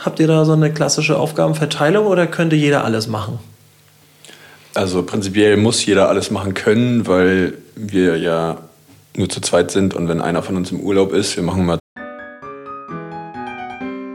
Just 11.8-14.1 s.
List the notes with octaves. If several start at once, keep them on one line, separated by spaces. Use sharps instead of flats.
B3 D4 A6
G#6
C#3 D6
D#6
E3 G#3 D6
G#5
B2 G#5
G5
F#5
G5
G3 C4